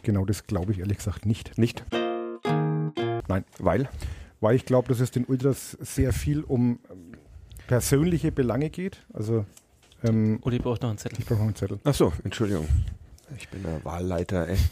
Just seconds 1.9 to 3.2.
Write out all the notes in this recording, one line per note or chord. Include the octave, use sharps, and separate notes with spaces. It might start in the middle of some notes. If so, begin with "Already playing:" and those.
A#3 F4 C5 D#5
D#3 A#3 G#4
A#2 A#3 F4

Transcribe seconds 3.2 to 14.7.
Nein. Weil? weil ich glaube, dass es den Ultras sehr viel um ähm, persönliche Belange geht. Also ähm, Uli braucht noch einen Zettel. Ich brauche noch einen Zettel. Ach so, Entschuldigung. Ich bin der Wahlleiter, ey.